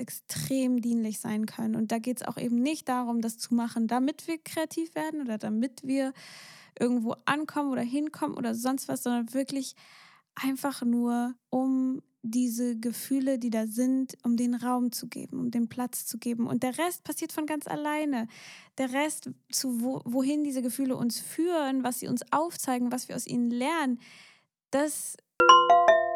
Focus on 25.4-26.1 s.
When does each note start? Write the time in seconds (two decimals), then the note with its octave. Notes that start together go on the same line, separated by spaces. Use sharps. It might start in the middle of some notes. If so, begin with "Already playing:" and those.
Already playing: F4 B4
25.49 C6
25.70 F5
25.88 E5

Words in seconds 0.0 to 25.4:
extrem dienlich sein können. Und da geht es auch eben nicht darum, das zu machen, damit wir kreativ werden oder damit wir irgendwo ankommen oder hinkommen oder sonst was, sondern wirklich einfach nur, um diese Gefühle, die da sind, um den Raum zu geben, um den Platz zu geben. Und der Rest passiert von ganz alleine. Der Rest, zu wo, wohin diese Gefühle uns führen, was sie uns aufzeigen, was wir aus ihnen lernen, das